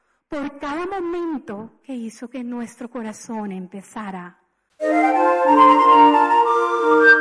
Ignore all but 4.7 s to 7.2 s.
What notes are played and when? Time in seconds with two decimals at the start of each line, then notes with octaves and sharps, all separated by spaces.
4.80 D#4 A4 C5 D#5
4.91 F5
5.02 G5
5.13 F4 C5 A5
5.46 D4 A4 C5 A#5
5.56 C6
5.67 A#5
5.77 D4 F4 A#4 C6
5.88 A#5
6.12 F4 A#4 A5
6.28 A#5
6.44 F4 A#4 D6
6.78 D#4 A#4
7.00 G6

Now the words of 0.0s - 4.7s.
por cada momento que hizo que nuestro corazón empezara